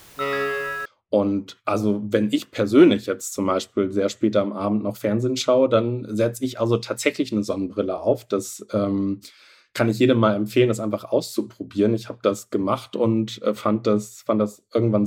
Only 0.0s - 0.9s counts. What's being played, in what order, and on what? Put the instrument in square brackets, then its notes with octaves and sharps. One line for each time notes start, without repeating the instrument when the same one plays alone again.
[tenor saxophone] C#3 [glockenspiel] E6
[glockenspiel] E6 G#6